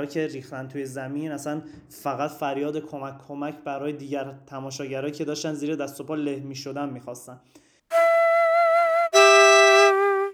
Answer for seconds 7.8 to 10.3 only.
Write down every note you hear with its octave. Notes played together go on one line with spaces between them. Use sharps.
E5
G4 E5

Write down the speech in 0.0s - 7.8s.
که ریختن توی زمین اصلا فقط فریاد کمک کمک برای دیگر تماشاگرها که داشتن زیر دست و پا له می شدن می‌خواستن